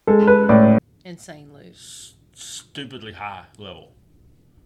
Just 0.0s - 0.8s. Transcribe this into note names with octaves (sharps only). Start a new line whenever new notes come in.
G#3 A4
B4
A2 D5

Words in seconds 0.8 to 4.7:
Insane loot. s- stupidly high level.